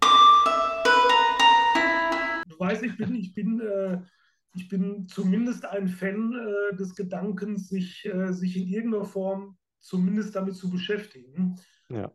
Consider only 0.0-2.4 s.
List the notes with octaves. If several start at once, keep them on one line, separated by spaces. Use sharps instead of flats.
D6
E5
B4
A#5
A#5
E4
E4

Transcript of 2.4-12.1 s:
Du weißt, ich bin, ich bin, äh, ich bin zumindest ein Fan äh, des Gedankens, sich, äh, sich in irgendeiner Form zumindest damit zu beschäftigen. Ja.